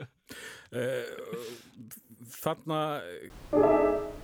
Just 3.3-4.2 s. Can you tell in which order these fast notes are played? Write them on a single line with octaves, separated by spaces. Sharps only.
D4 G#4 A4 E5 D#4